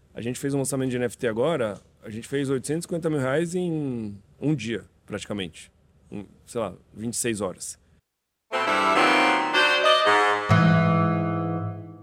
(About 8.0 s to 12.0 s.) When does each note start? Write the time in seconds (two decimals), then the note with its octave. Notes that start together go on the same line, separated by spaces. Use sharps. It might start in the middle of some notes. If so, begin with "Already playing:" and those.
8.52 B2 A3 C4
8.66 E2 G2 G3 E4 A4 E5
8.95 A#2 D#3 F3 F#3 B3 C4
9.53 F#3 D4 C5
9.83 D5 D#5
10.05 G#2
10.49 G#2 E3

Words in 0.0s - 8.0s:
A gente fez um lançamento de NFT agora, a gente fez 850 mil reais em um dia, praticamente sei lá, 26 horas.